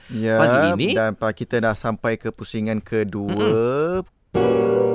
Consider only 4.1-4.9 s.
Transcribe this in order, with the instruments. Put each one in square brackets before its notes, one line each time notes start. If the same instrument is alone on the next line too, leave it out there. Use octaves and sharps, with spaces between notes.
[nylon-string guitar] A#2 G3 A#3 C#4 F#4 [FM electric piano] A#4
[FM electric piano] B4
A#4
A#4
B4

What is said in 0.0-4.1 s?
Ya, Pagi ini. dan kita dah sampai ke pusingan kedua. Mm-hmm.